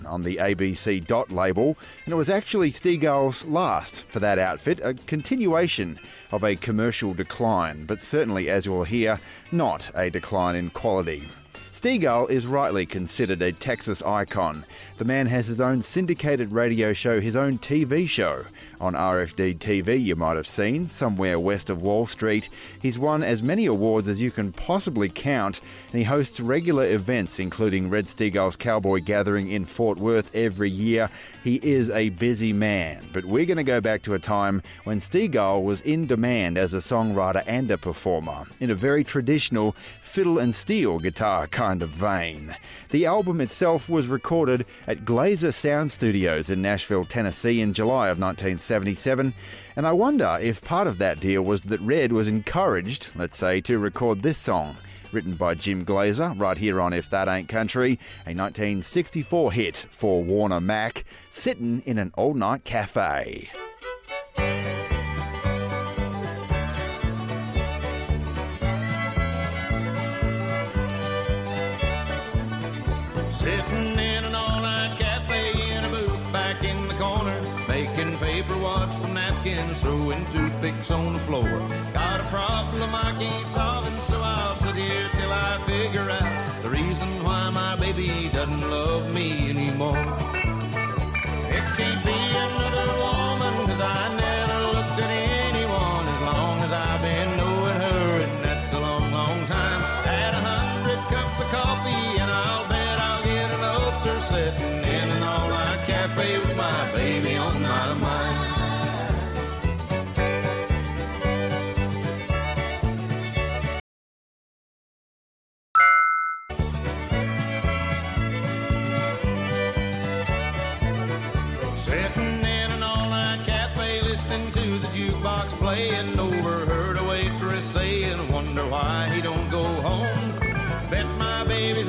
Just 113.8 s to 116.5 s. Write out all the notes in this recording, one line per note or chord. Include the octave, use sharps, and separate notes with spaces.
E6 F#6 C7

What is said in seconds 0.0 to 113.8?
on the ABC Dot label, and it was actually Steagall's last for that outfit, a continuation of a commercial decline, but certainly, as you'll hear, not a decline in quality. Steagall is rightly considered a Texas icon. The man has his own syndicated radio show, his own TV show on RFD TV, you might have seen, somewhere west of Wall Street. He's won as many awards as you can possibly count, and he hosts regular events, including Red Steagall's Cowboy Gathering in Fort Worth every year. He is a busy man, but we're going to go back to a time when Steagall was in demand as a songwriter and a performer, in a very traditional fiddle and steel guitar kind of vein. The album itself was recorded at Glaser Sound Studios in Nashville, Tennessee in July of 1977, and I wonder if part of that deal was that Red was encouraged, let's say, to record this song. Written by Jim Glaser, right here on If That Ain't Country, a 1964 hit for Warner Mack, sitting in an all night cafe. Sitting in an all-night cafe in a booth back in the corner, making paper wads from napkins, throwing toothpicks on the floor. Got a problem I can't solve, and so I'll sit here till I figure out the reason why my baby doesn't love me anymore. It can't be another woman, cause I never looked at anyone as long as I've been knowing her, cafe with my baby on my mind.